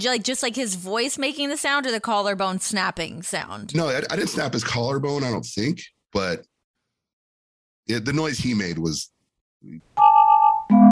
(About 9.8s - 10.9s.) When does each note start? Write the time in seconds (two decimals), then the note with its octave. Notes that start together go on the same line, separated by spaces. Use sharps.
9.97 G#5 A5 D6
10.70 G#3 B3 F5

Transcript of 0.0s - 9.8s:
Like just like his voice making the sound or the collarbone snapping sound. No, I, I didn't snap his collarbone, I don't think, but it, the noise he made was